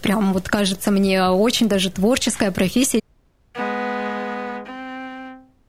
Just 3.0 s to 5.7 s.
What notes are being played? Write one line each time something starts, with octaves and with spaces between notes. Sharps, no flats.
G#3 B3
C4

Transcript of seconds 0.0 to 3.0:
прям вот кажется мне очень даже творческая профессия.